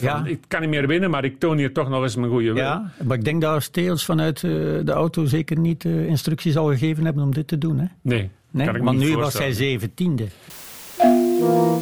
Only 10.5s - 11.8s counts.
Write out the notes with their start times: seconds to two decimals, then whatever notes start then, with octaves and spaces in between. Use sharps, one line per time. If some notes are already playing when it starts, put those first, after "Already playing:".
11.00 B3 F4 E5 F5
11.40 E3 A#3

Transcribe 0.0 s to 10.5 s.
Van, Ja. Ik kan niet meer winnen, maar ik toon hier toch nog eens mijn goede wil. ja, maar ik denk dat Steels vanuit eh, de auto zeker niet eh, instructies zal gegeven hebben om dit te doen. Hè? Nee, Nee, want niet nu was hij zeventiende.